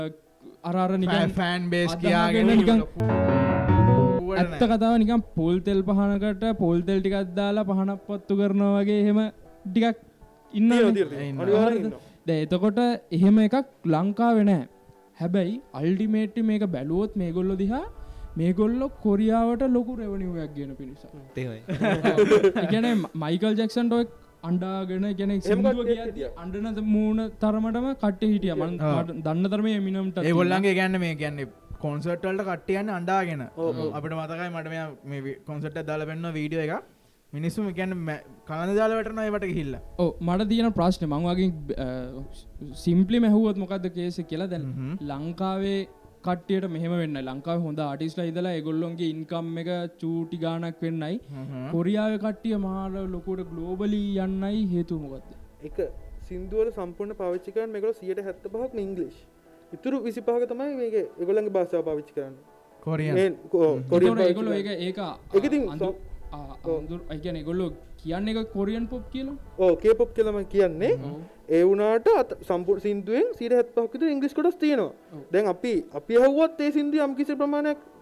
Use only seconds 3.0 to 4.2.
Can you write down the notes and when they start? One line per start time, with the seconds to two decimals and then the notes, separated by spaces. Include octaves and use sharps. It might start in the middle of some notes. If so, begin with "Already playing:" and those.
Already playing: A2 A3
3.09 F#2
3.28 C3
3.49 C2
3.68 G2 F#3
3.78 A2
3.88 B2 B3
3.98 C3